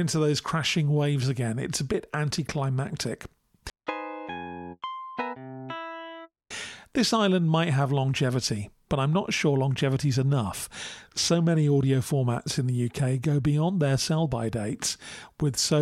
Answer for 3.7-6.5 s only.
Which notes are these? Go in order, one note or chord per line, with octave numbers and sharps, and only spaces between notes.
D#4 B4 C5 G#5
F2 G#5
C6
B3 A#4 B4 E5 G#5 A#5
C3
E4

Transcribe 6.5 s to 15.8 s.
This island might have longevity, but I'm not sure longevity's enough. So many audio formats in the UK go beyond their sell by dates with so